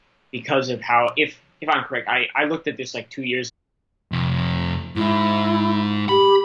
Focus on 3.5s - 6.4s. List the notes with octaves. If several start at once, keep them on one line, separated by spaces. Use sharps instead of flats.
F2 C3
G#2 G#3 E4
G4 B5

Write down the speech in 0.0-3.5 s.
because of how if if I'm correct, I, I looked at this like two years